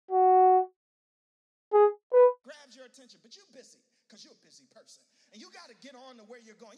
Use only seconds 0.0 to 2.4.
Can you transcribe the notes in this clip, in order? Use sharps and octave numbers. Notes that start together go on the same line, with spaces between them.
F#4
G#4
B4